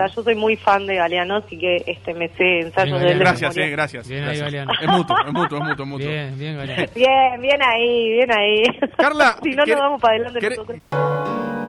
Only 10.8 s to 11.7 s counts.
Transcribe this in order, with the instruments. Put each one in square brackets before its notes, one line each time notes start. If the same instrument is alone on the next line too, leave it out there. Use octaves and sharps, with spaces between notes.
[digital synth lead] D3 [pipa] C#4 F4 [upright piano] B4
[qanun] G3 G#3 A#3